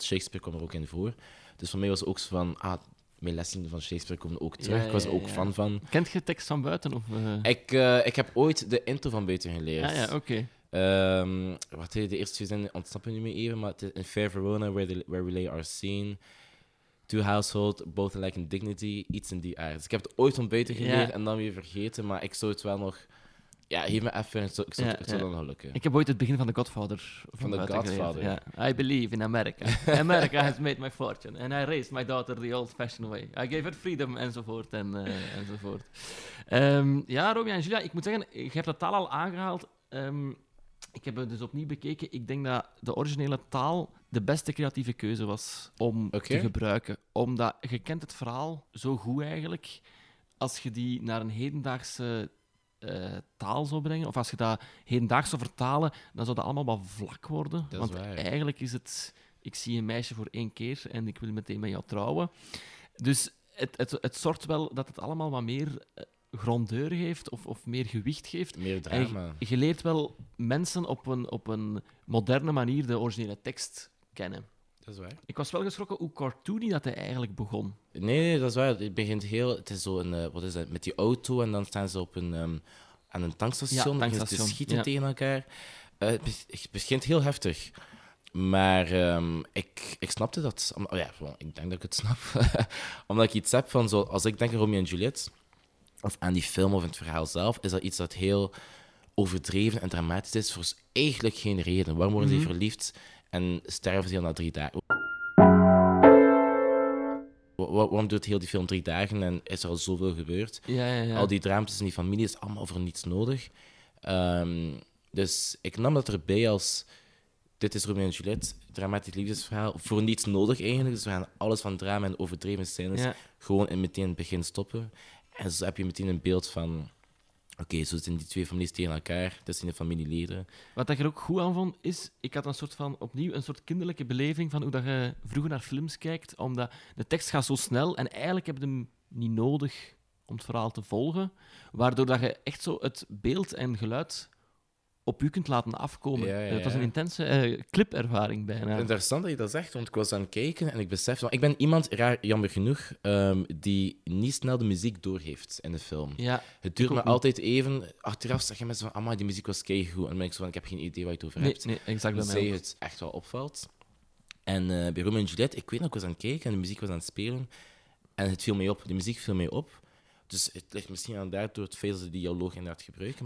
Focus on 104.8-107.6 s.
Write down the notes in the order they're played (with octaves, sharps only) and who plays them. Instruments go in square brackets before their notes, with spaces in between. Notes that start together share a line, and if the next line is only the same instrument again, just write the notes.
[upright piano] F6
F#2 G#4 F#5 G5 B5
C#4 A4 B4 C5 E5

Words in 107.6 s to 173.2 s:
Wa- wa- Waarom duurt heel die film drie dagen en is er al zoveel gebeurd? Ja, ja, ja. Al die drama's in die familie is allemaal voor niets nodig. Ehm, dus ik nam dat erbij als... Dit is Romeo en Juliet, dramatisch liefdesverhaal. Voor niets nodig eigenlijk. Dus we gaan alles van drama en overdreven scènes gewoon in meteen het begin stoppen. En zo heb je meteen een beeld van... Oké, zo zitten die twee families tegen elkaar. Dat zijn de familieleden. Wat ik er ook goed aan vond, is... Ik had een soort van, opnieuw, een soort kinderlijke beleving van hoe dat je vroeger naar films kijkt, omdat de tekst gaat zo snel en eigenlijk heb je hem niet nodig om het verhaal te volgen, waardoor dat je echt zo het beeld en geluid op u kunt laten afkomen. Ja, ja, Het was een intense eh, clipervaring bijna. Interessant dat je dat zegt, want ik was aan het kijken en ik besefte... Ik ben iemand, raar, jammer genoeg, ehm, die niet snel de muziek doorheeft in de film. Het duurt me niet. altijd even... Achteraf zeggen mensen van, amai, die muziek was keigoed. En dan ben ik zo van, ik heb geen idee waar je het over nee, hebt. nee, exact Zij ook. het echt wel opvalt. En eh, bij Romeo en Juliet, ik weet nog, ik was aan het kijken en de muziek was aan het spelen. En het viel mij op, de muziek viel mij op. Dus het ligt misschien aan daardoor het feit dat ze die dialoog inderdaad gebruiken.